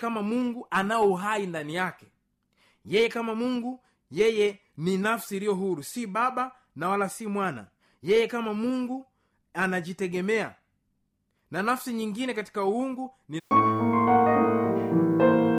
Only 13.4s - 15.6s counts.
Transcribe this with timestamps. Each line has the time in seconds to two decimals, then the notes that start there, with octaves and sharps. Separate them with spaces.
13.51 A2 C#6
13.79 A#3
13.93 C6
14.07 A#3 F#5
14.26 D#5
14.35 A2
14.64 G3
14.91 E3
15.20 A#3 C5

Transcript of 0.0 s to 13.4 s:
kama mungu anao uhai ndani yake. Yeye kama mungu yeye ni nafsi iliyo huru si baba na wala si mwana. Yeye kama mungu anajitegemea. Na nafsi nyingine katika uungu ni